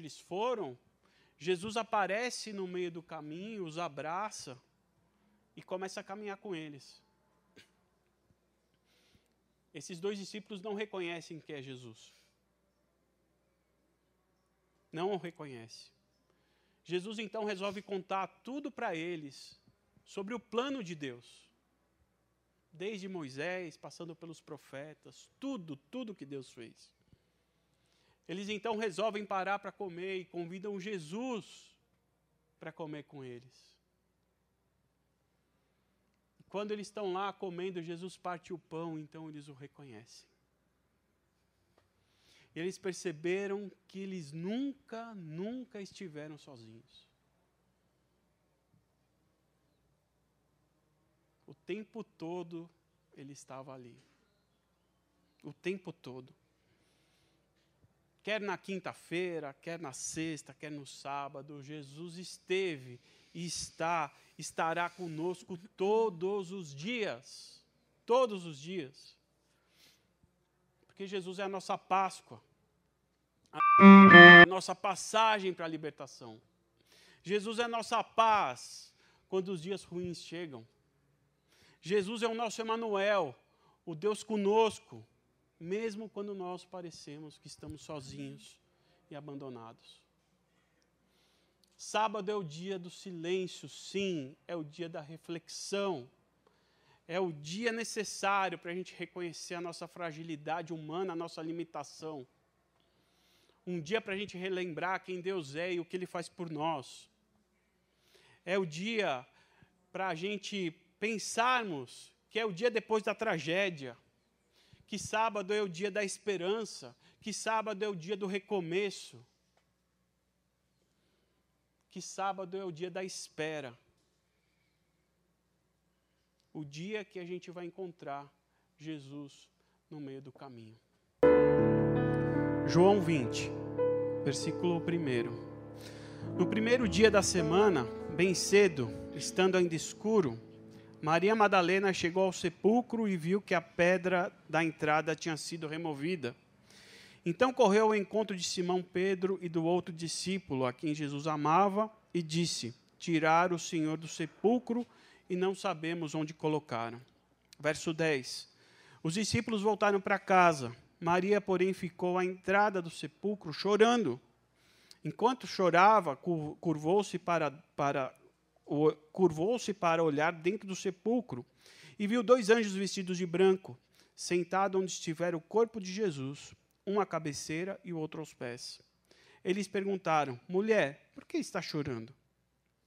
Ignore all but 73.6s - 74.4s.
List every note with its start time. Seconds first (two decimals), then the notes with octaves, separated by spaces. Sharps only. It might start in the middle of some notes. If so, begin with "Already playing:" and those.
Already playing: D6 G6 D7
73.80 G3
74.10 F3 A6 C7 G7